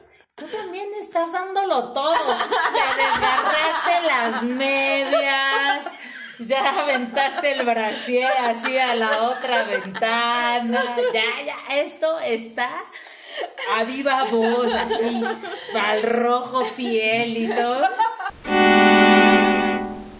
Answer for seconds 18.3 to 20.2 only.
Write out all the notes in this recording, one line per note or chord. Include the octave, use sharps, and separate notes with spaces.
G#3 A3 B3 D4 F#4 G4